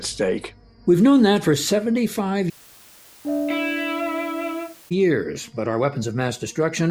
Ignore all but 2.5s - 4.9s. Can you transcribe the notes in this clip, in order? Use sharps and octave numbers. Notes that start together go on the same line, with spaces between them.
D4 D5 E5
E4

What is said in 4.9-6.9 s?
years, but our weapons of mass destruction